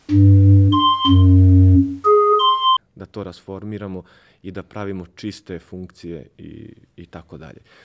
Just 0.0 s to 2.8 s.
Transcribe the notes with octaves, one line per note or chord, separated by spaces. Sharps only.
G2
C6
F#2
G#4
C6